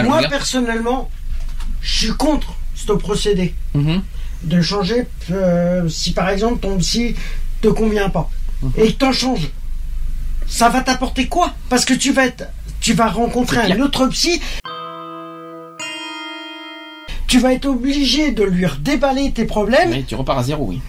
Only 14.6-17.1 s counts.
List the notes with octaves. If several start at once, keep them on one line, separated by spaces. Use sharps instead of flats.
E3 E4 C6 D#6 G6
D#4 E4 B5 F6 A#6 C7 D#7 F7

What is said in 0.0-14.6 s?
Moi, personnellement, je suis contre ce procédé. Mhm. De changer, euh, si par exemple ton psy te convient pas Mhm. et que t'en changes, ça va t'apporter quoi? Parce que tu vas être. Tu vas rencontrer un autre psy,